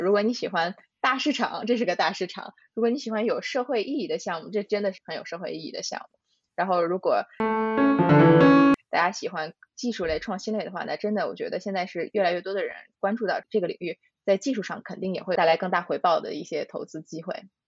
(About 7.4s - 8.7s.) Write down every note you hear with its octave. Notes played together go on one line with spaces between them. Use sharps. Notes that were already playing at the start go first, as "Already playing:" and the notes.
Already playing: A3
C#4
F3
D3
E3
C#4